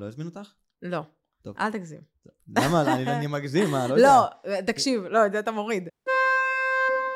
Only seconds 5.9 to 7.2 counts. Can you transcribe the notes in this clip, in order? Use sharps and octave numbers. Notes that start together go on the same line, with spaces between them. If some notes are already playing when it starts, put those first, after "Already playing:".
C5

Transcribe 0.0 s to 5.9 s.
לא הזמין אותך? לא. טוב. אל תגזים. למה? אני אני מגזים, מה? לא יודע. לא, תקשיב, לא, את זה אתה מוריד.